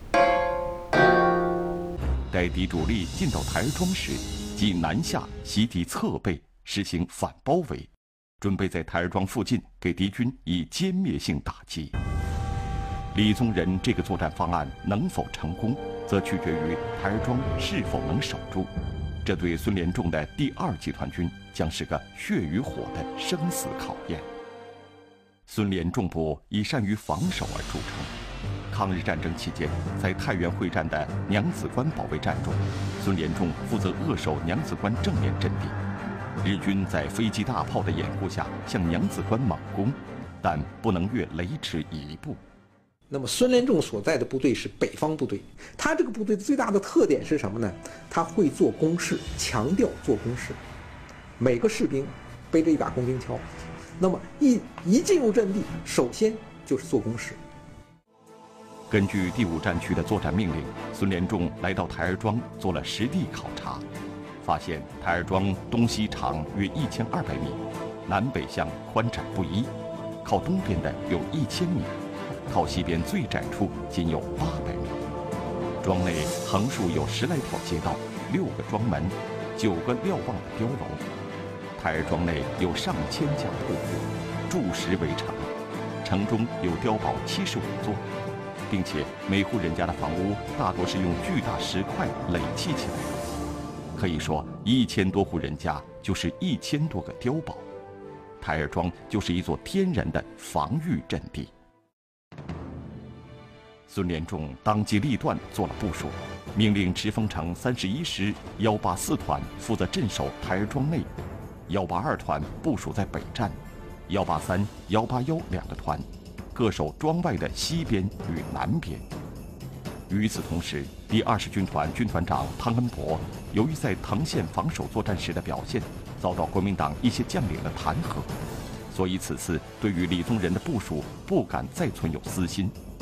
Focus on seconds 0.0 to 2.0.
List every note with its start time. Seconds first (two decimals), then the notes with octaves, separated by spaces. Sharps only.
0.14 F3 C#5 F5
0.93 D#3 F3 D#4 F#4 G4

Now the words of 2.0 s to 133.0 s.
待敌主力进到台儿庄时，即南下袭敌侧背，实行反包围，准备在台儿庄附近给敌军以歼灭性打击。李宗仁这个作战方案能否成功，则取决于台儿庄是否能守住。这对孙连仲的第二集团军将是个血与火的生死考验。孙连仲部以善于防守而著称。抗日战争期间，在太原会战的娘子关保卫战中，孙连仲负责扼守娘子关正面阵地。日军在飞机大炮的掩护下向娘子关猛攻，但不能越雷池一步。那么孙连仲所在的部队是北方部队，他这个部队最大的特点是什么呢？他会做工事，强调做工事。每个士兵背着一把工兵锹，那么一一进入阵地，首先就是做工事。根据第五战区的作战命令，孙连仲来到台儿庄做了实地考察，发现台儿庄东西长约一千二百米，南北向宽窄不一，靠东边的有一千米。靠西边最窄处仅有八百米，庄内横竖有十来条街道，六个庄门，九个瞭望的碉楼。台儿庄内有上千家铺户，筑石围城，城中有碉堡七十五座，并且每户人家的房屋大多是用巨大石块垒砌起来的。可以说，一千多户人家就是一千多个碉堡，台儿庄就是一座天然的防御阵地。孙连仲当机立断做了部署，命令池峰城三十一师幺八四团负责镇守台儿庄内，幺八二团部署在北站，幺八三、幺八幺两个团各守庄外的西边与南边。与此同时，第二十军团军团长汤恩伯由于在藤县防守作战时的表现，遭到国民党一些将领的弹劾，所以此次对于李宗仁的部署不敢再存有私心。